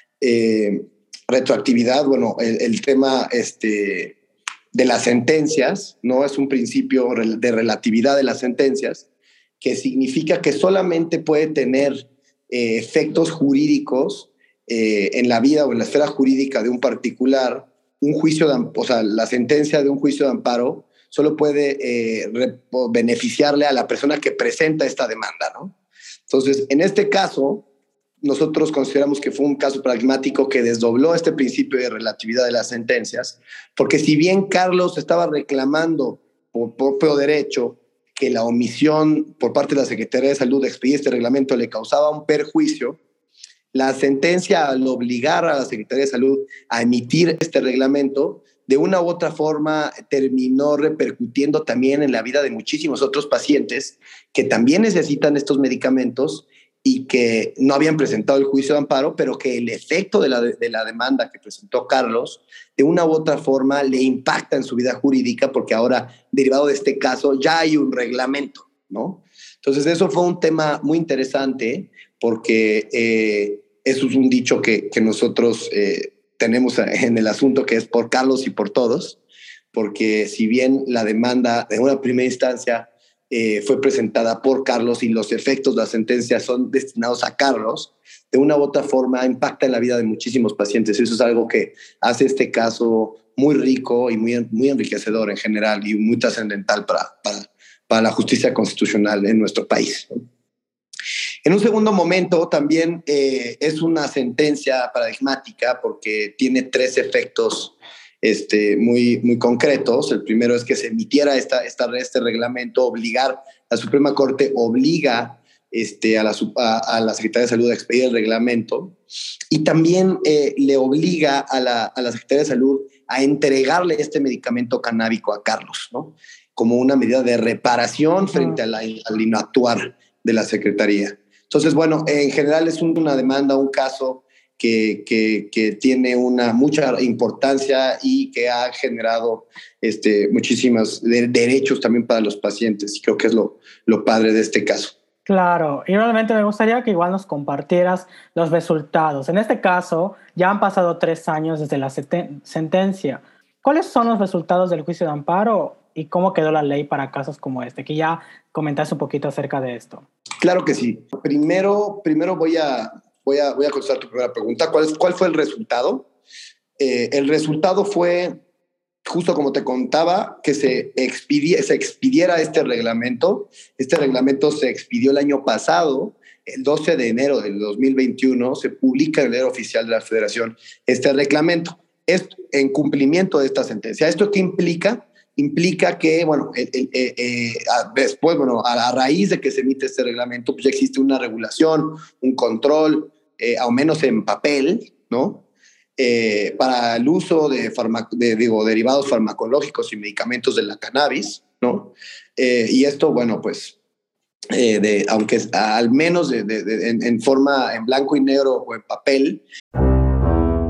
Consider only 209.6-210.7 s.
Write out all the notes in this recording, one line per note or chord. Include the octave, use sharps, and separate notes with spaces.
C2
E2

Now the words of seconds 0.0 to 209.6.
eh, retroactividad. Bueno, el, tema este, de las sentencias, ¿no? Es un principio de relatividad de las sentencias, que significa que solamente puede tener eh, efectos jurídicos eh, en la vida o en la esfera jurídica de un particular, un juicio de, o sea, la sentencia de un juicio de amparo solo puede eh, beneficiarle a la persona que presenta esta demanda, ¿no? Entonces, en este caso, nosotros consideramos que fue un caso pragmático que desdobló este principio de relatividad de las sentencias, porque si bien Carlos estaba reclamando por propio derecho que la omisión por parte de la Secretaría de Salud de expedir este reglamento le causaba un perjuicio, la sentencia al obligar a la Secretaría de Salud a emitir este reglamento de una u otra forma terminó repercutiendo también en la vida de muchísimos otros pacientes que también necesitan estos medicamentos y que no habían presentado el juicio de amparo, pero que el efecto de la, de la demanda que presentó Carlos, de una u otra forma, le impacta en su vida jurídica, porque ahora, derivado de este caso, ya hay un reglamento, ¿no? Entonces, eso fue un tema muy interesante, porque eh, eso es un dicho que, que nosotros eh, tenemos en el asunto que es por Carlos y por todos, porque si bien la demanda de una primera instancia eh, fue presentada por Carlos y los efectos de la sentencia son destinados a Carlos, de una u otra forma impacta en la vida de muchísimos pacientes. Eso es algo que hace este caso muy rico y muy, enriquecedor en general y muy trascendental para la justicia constitucional en nuestro país. En un segundo momento, también eh, es una sentencia paradigmática porque tiene tres efectos este, muy, muy concretos. El primero es que se emitiera esta, esta, este reglamento, obligar, la Suprema Corte obliga este, a, la, a, la Secretaría de Salud a expedir el reglamento y también eh, le obliga a la, a la Secretaría de Salud a entregarle este medicamento canábico a Carlos, ¿no? Como una medida de reparación frente al inactuar de la Secretaría. Entonces, bueno, en general es una demanda, un caso que, que, tiene una mucha importancia y que ha generado este, muchísimos derechos también para los pacientes. Y creo que es lo, lo padre de este caso. Claro, y realmente me gustaría que igual nos compartieras los resultados. En este caso, ya han pasado tres años desde la sentencia. ¿Cuáles son los resultados del juicio de amparo y cómo quedó la ley para casos como este? Que ya comentaste un poquito acerca de esto. Claro que sí. Primero, primero voy a, voy a, voy a contestar tu primera pregunta. ¿Cuál, cuál fue el resultado? Eh, el resultado fue, justo como te contaba, que se, se expidiera este reglamento. Este reglamento se expidió el año pasado, el 12 de enero del 2021, se publica en el diario oficial de la Federación este reglamento. Es en cumplimiento de esta sentencia. ¿Esto qué implica? implica que, bueno, eh, eh, después, bueno, a, raíz de que se emite este reglamento, pues ya existe una regulación, un control, eh, al menos en papel, ¿no? para el uso de, de, digo, derivados farmacológicos y medicamentos de la cannabis, ¿no? y esto, bueno, pues de, aunque al menos en, forma en blanco y negro o en papel,